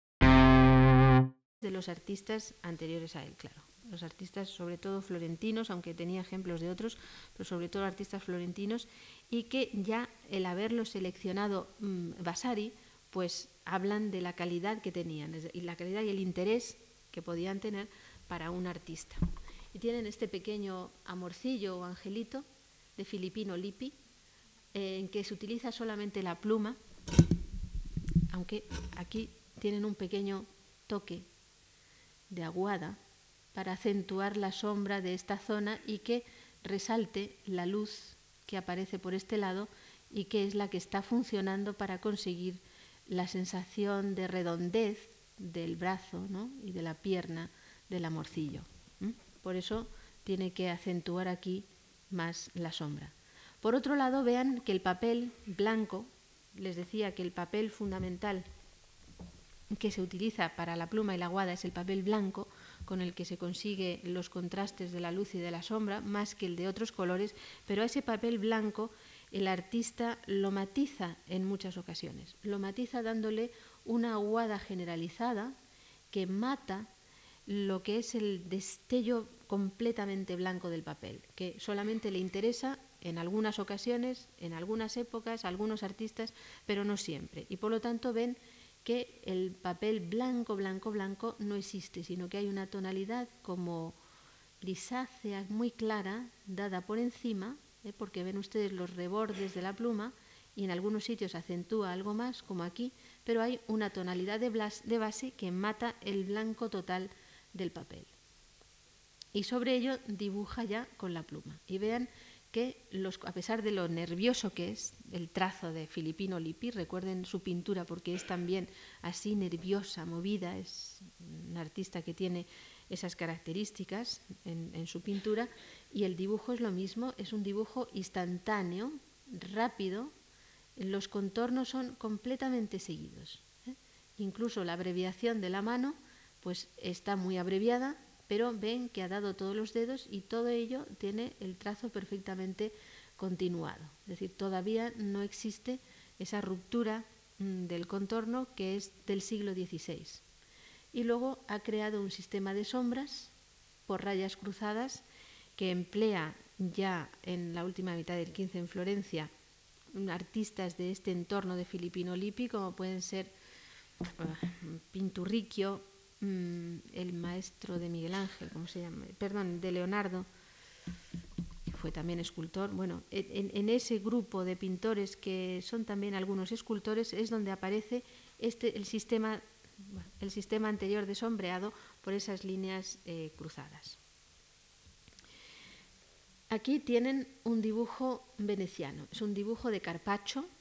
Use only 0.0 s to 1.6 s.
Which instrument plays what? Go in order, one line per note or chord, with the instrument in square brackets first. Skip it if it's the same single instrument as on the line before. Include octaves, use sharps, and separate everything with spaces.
[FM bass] F1 [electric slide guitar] C3